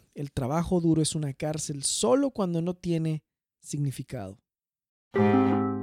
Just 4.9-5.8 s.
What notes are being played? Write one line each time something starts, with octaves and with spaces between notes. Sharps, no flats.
G#2 G4
C4
C4